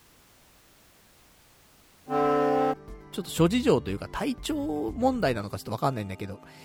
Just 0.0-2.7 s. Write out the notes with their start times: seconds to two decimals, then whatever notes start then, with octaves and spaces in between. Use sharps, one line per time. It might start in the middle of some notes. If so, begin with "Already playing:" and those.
2.08 D3 C4